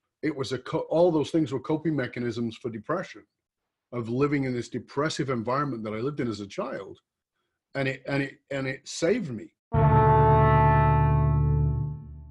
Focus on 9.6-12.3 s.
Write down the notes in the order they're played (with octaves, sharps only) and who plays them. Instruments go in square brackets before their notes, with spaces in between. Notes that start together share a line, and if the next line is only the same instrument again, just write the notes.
[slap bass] D2 A#2 C#3 [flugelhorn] A3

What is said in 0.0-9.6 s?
it was a co- all those things were coping mechanisms for depression of living in this depressive environment that I lived in as a child and it and it and it saved me.